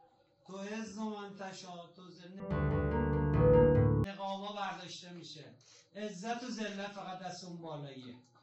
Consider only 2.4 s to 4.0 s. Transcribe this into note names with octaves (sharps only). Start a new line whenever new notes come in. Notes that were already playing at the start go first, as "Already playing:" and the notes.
Already playing: G3
D2
D2
A#3
A#3
A1
A#3
A2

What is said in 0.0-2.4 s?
تو عز و منتشا تو ذل.